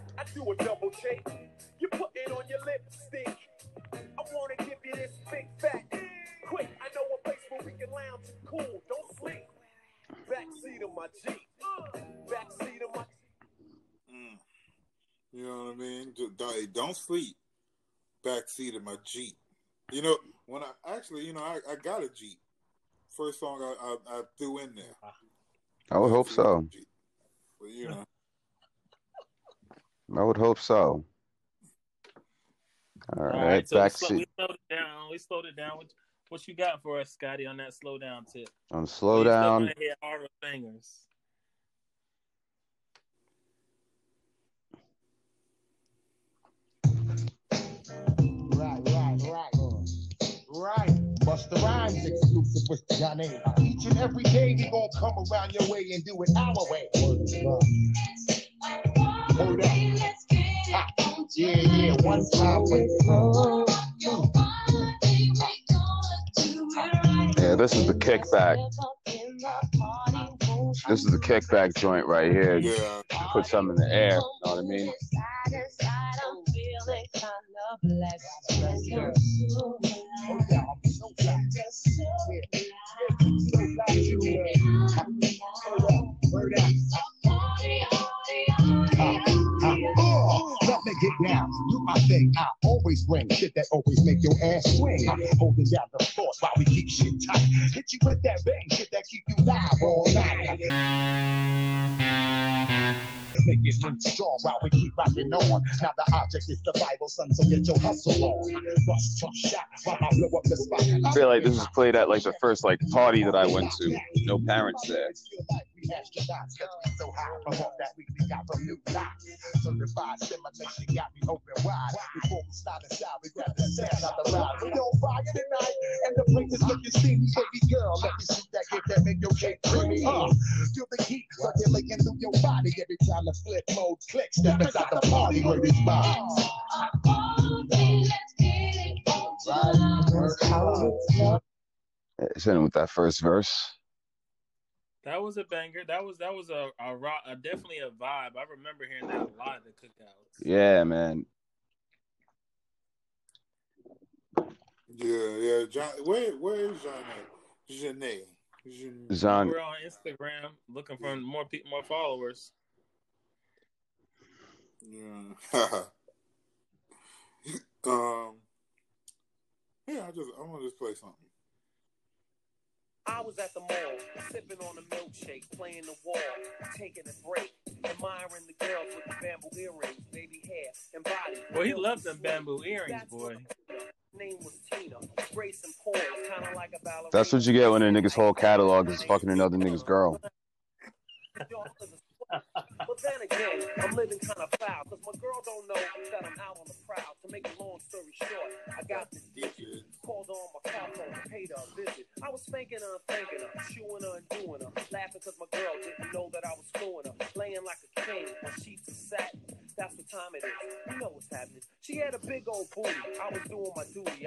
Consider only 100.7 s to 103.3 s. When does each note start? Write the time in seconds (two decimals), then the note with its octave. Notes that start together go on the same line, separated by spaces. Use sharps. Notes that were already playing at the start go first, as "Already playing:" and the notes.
Already playing: C#3
102.00 C3
102.69 B2